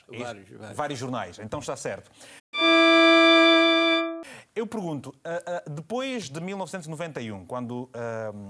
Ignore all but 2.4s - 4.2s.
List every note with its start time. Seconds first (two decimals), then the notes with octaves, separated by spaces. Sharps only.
2.57 E4 D6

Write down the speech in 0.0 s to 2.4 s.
Vários, vários. vários jornais, então está certo.